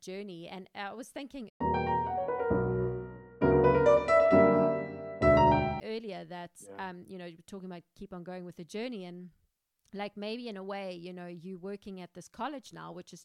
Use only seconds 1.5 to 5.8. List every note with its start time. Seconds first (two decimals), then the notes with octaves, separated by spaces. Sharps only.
1.60 E2 B2 G3 A#3 A#5
1.74 G5
1.87 A#5
2.06 F#5
2.17 C#5
2.28 B4
2.39 A#4
2.50 B1 B2 F#3
3.41 D2 C#3 F#3 B3 A#4
3.52 A#4
3.64 B4
3.74 A#4
3.86 D5
3.97 D5
4.08 E5
4.20 E5
4.31 F#2 D3 G3 A#3 E5
5.21 E1 D2 D3 E5
5.37 A#5
5.51 G5